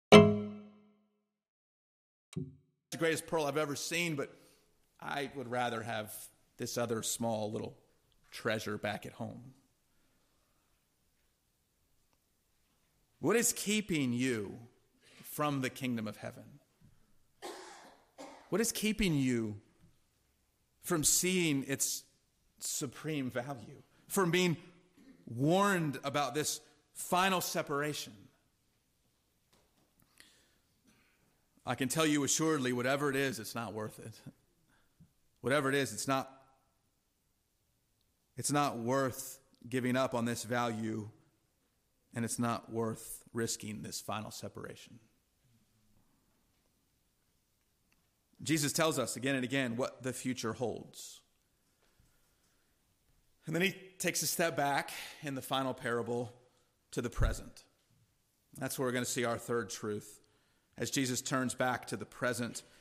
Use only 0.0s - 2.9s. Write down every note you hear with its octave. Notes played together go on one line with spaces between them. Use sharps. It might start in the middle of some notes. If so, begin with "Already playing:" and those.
G#2 E4 C6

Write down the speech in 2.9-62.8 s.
the greatest pearl I've ever seen, but I would rather have this other small little treasure back at home. What is keeping you from the kingdom of heaven? What is keeping you from seeing its supreme value, from being warned about this final separation? I can tell you assuredly, whatever it is, it's not worth it. Whatever it is, it's not, it's not worth giving up on this value, and it's not worth risking this final separation. Jesus tells us again and again what the future holds. And then he takes a step back in the final parable to the present. That's where we're going to see our third truth as Jesus turns back to the present.